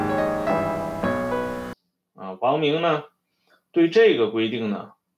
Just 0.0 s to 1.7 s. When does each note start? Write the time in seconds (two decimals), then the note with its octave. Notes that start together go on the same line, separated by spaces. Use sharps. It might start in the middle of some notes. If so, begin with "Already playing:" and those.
Already playing: A#1 G#2 D#3 G4
0.09 C#5
0.18 D#5
0.47 G#1 G2 E3 E5
1.03 B1 B2 C#5
1.31 B4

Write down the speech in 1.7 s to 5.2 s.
啊，王明呢，对这个规定呢